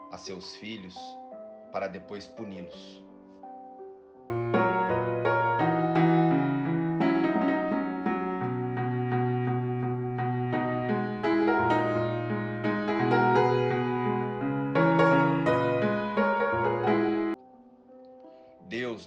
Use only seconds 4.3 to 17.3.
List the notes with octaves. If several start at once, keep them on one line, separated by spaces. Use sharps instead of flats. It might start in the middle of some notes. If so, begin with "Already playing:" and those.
Already playing: A#2
F#3 A#4 C#5
A#2 B4 D#5
A#2 A#4 C#5
E3 D#4 F#4
E3 D#4 F#4
C#3
E3
F#3 C#4 E4
D#4
F#3
C#4
D#4
F#3 C#4
F#3
B2
B2
B2
B2
B2
B2
B2 D#4
G#3
G#3 E4 G#4
G#4
F#4 A#4
A#2
D#4
A#2
G#3
G#3 D#4
E4 G#4
B2
F#4 A#4
B2 G#4 B4
B2
G#3
C#3
E3 A#4 C#5
A#4 C#5
C#3
A#2 B4 D#5
G#3
G#3 A#4 C#5
A#4 C#5
A#2
G#4 B4
F#4
G#3 E4 G#4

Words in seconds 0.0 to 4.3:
a seus filhos para depois puni-los.